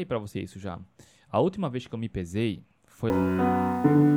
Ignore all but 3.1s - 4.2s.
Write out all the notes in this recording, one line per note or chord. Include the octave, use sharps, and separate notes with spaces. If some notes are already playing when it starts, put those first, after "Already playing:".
Already playing: F#2 B4
B3
D3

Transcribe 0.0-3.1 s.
para você isso já. A última vez que eu me pesei foi